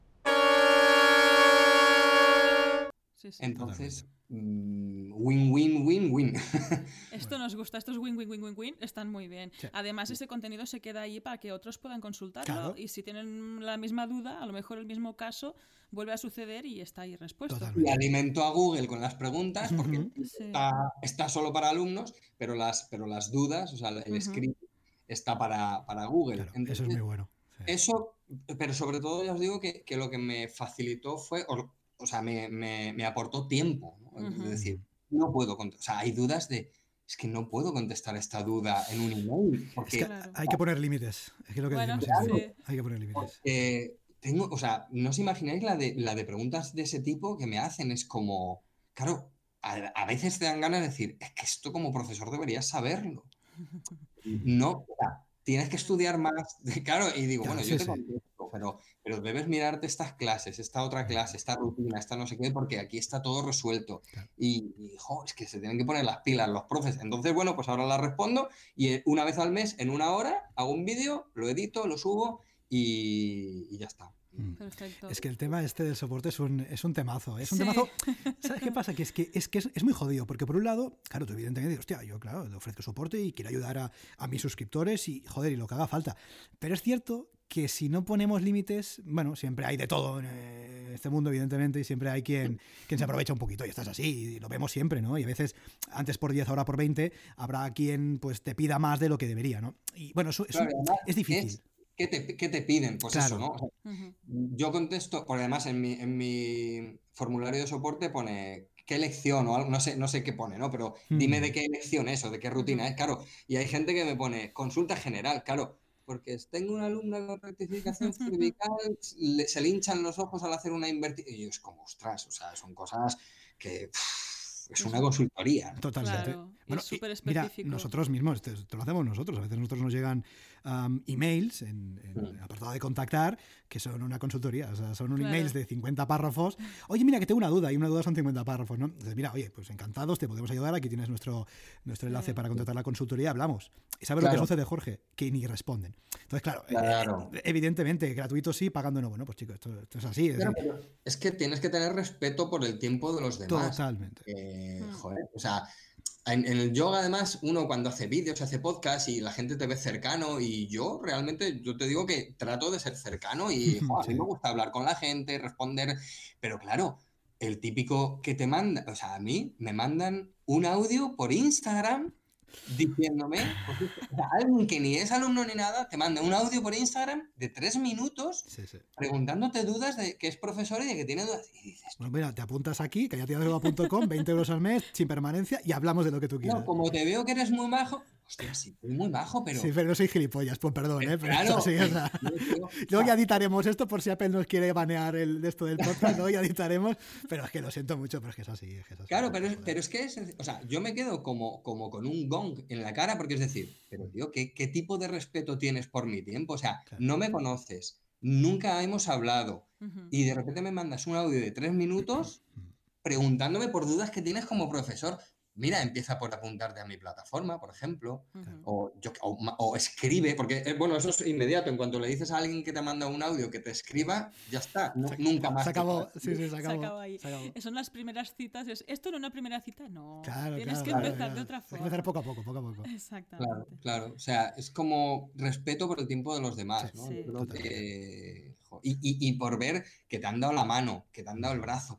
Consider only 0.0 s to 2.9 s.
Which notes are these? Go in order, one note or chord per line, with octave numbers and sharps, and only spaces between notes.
C#4 D4 A#4 C#5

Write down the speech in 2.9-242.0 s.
Sí, sí. Entonces, win, win, win, win. Esto nos gusta, estos win, win, win, win, win están muy bien. Además, ese contenido se queda ahí para que otros puedan consultarlo y si tienen la misma duda, a lo mejor el mismo caso vuelve a suceder y está ahí respuesto. Y alimento a Google con las preguntas porque está, solo para alumnos, pero las, pero las dudas, o sea, el script está para, Google. eso es muy bueno. Eso, pero sobre todo ya os digo que, que, lo que me facilitó fue, o sea, me, aportó tiempo. Es decir, no puedo contestar. O sea, hay dudas de. Es que no puedo contestar esta duda en un email. Porque, hay que poner límites. Es que lo que decimos, Hay que poner límites. tengo, o sea, no os imagináis la de, la de preguntas de ese tipo que me hacen. Es como. Claro, a, veces te dan ganas de decir, es que esto como profesor deberías saberlo. No, o sea, tienes que estudiar más. Claro, y digo, bueno, yo te pero, pero debes mirarte estas clases, esta otra clase, esta rutina, esta no sé qué, porque aquí está todo resuelto. Y, es que se tienen que poner las pilas los profes. Entonces, bueno, pues ahora la respondo y eh, una vez al mes, en una hora, hago un vídeo, lo edito, lo subo y, ya está. Mm. Perfecto. Es que el tema este del soporte es un, es un temazo. Es un temazo. ¿Sabes qué pasa? Que es que, es, que es, muy jodido, porque por un lado, claro, tú evidentemente dices, hostia, yo claro, le ofrezco soporte y quiero ayudar a, a, mis suscriptores y joder, y lo que haga falta. Pero es cierto que si no ponemos límites, bueno, siempre hay de todo en eh, este mundo, evidentemente, y siempre hay quien, quien se aprovecha un poquito, y estás así, y lo vemos siempre, ¿no? Y a veces, antes por 10, ahora por 20, habrá quien pues te pida más de lo que debería, ¿no? Y bueno, eso, es difícil. ¿qué, te, piden? Pues eso, ¿no? Yo contesto, porque además en mi, en mi formulario de soporte pone qué lección o algo, no sé, no sé qué pone, ¿no? Pero dime de qué lección es o de qué rutina es, claro. Y hay gente que me pone consulta general, claro porque tengo una alumna con rectificación cervical, se le hinchan los ojos al hacer una invertida. Y es como, ostras, o sea, son cosas que es una consultoría. Totalmente. bueno, mira, nosotros mismos, esto, lo hacemos nosotros. A veces nosotros nos llegan emails en, el apartado de contactar que son una consultoría. O sea, son un emails de 50 párrafos. Oye, mira, que tengo una duda y una duda son 50 párrafos, ¿no? Entonces, mira, oye, pues encantados, te podemos ayudar. Aquí tienes nuestro, nuestro enlace para contactar la consultoría. Hablamos. ¿Y sabes lo que sucede, Jorge? Que ni responden. Entonces, claro, eh, evidentemente, gratuito sí, pagando no. Bueno, pues chicos, esto, es así. Es, que tienes que tener respeto por el tiempo de los demás. Totalmente. Hmm. joder, o sea, en, el yoga además uno cuando hace vídeos, hace podcast y la gente te ve cercano y yo realmente, yo te digo que trato de ser cercano y a mí me gusta hablar con la gente, responder, pero claro, el típico que te manda, o sea, a mí me mandan un audio por Instagram diciéndome, pues, alguien que ni es alumno ni nada, te manda un audio por Instagram de tres minutos preguntándote dudas de que es profesor y de que tiene dudas. Y dices, bueno, mira, te apuntas aquí, callatiadoyoga.com, 20 euros al mes, sin permanencia, y hablamos de lo que tú quieras. No, como te veo que eres muy majo, Hostia, sí, estoy muy bajo, pero. Sí, pero no soy gilipollas, pues perdón, ¿eh? Pero claro. Sí, o sea, luego ya editaremos esto por si Apple nos quiere banear el, de esto del podcast, luego ya editaremos, pero es que lo siento mucho, pero es que es así. Es que es así claro, pero es, pero es que es. O sea, yo me quedo como, como con un gong en la cara, porque es decir, pero tío, ¿qué, qué tipo de respeto tienes por mi tiempo? O sea, no me conoces, nunca hemos hablado, y de repente me mandas un audio de tres minutos preguntándome por dudas que tienes como profesor mira, empieza por apuntarte a mi plataforma, por ejemplo, o, o, escribe, porque, eh, bueno, eso es inmediato, en cuanto le dices a alguien que te manda un audio que te escriba, ya está, nunca más. Se acabó, sí, sí, se acabó. ahí. Son las primeras citas, es, ¿esto no es una primera cita? No, tienes que empezar de otra forma. Empezar poco a poco, poco a poco. Exactamente. Claro, claro, o sea, es como respeto por el tiempo de los demás, ¿no? Y, por ver que te han dado la mano, que te han dado el brazo,